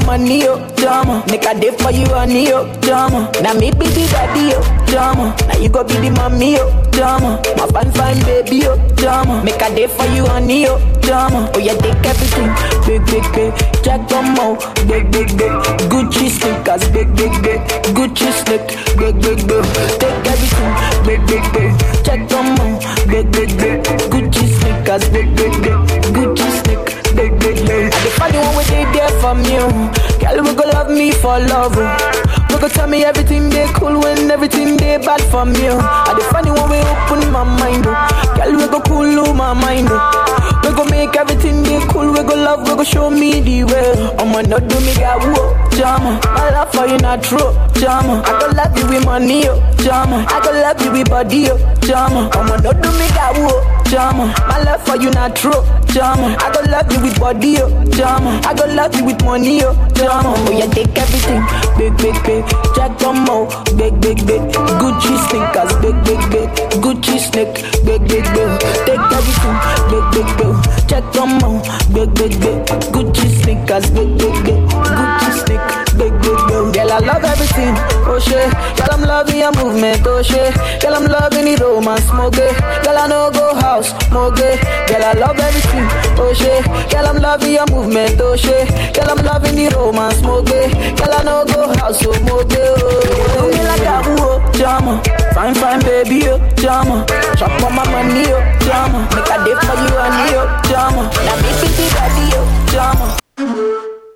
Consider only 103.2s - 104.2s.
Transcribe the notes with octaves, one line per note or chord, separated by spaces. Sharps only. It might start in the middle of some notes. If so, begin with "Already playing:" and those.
C#4
A#3
A4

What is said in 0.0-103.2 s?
money, oh, drama. Make a day for you, honey, oh, drama. Now me be the daddy, oh, drama. Now you go be the mommy, oh, drama. My fine, fine, baby, oh, drama. Make a day for you, honey, oh, drama. Oh, yeah, take everything, big, big, big. Jack on mo, big, big, big. Gucci sneakers, big, big, big. Gucci sneak, big, big, big. Take everything, big, big, big. Jack on mo, big, big, big. Gucci sneakers, big, big, big. Gucci the one wey dey there for me. Girl, we go love me for love. We go tell me everything dey cool when everything dey bad for me. I the one wey open my mind. Girl, we go cool my mind. We go make everything dey cool, we go love, we go show me the way. I'ma not do me got whoa, drama. My love for you not true, drama. I go love you with money, oh, drama. I go love you with body, oh, drama. I'ma not do me got whoa, drama. My love for you not true, drama. I go love you with body, oh, drama. I go love you with money, oh, drama. Oh yeah, take everything, big, big, big. Jack Tomo, big, big, big. Gucci sneakers, big, big, big. Gucci snake, big, big, big. Take everything, big, big, big. Jack Tomo, big, big, big. Gucci sneakers, big, big, big. Gucci snake, big, big. Girl, I love everything, oh shit. Girl, I'm loving your movement, oh shit. Girl, I'm loving the romance, moge. Girl, I know go house, moge. Girl, I love everything, oh shit. Girl, I'm loving your movement, oh shit. Girl, I'm loving the romance, moge. Girl, I know go house, oh moge. Oh, do me like a woo, oh, oh. drama. Fine, fine, baby, oh, drama. Chop on my money, oh, drama. Make a day for you and me, oh, drama. Now me be the daddy, oh. Now